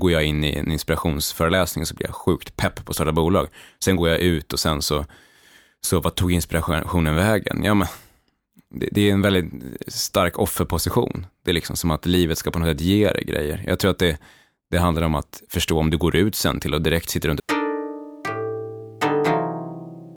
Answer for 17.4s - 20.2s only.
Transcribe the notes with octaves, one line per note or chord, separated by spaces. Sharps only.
D4 D#4 A4 A#4 D5 D#5
A2 G4
D3 G3 B3 D#4 A4
C3 E3 F#3 D#4 F4